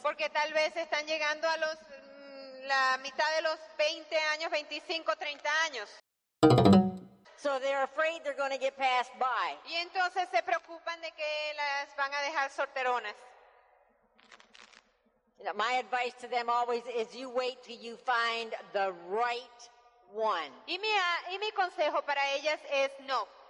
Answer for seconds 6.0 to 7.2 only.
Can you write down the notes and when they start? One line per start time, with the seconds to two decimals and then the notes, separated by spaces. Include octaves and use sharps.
6.43 D#3
6.51 B2
6.58 F2
6.65 G2
6.73 F#3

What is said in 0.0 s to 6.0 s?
porque tal vez están llegando a los la mitad de los 20 años, 25, 30 años.